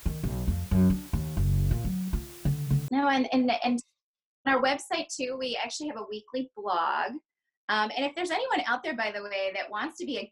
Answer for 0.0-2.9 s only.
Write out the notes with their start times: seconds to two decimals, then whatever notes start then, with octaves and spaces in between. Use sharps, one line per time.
0.06 D#3
0.24 B1
0.47 F2
0.71 F#2
0.90 D4
1.13 D#2
1.37 F#1
1.71 A#2
1.84 F#3
2.13 F4
2.45 D3
2.70 D3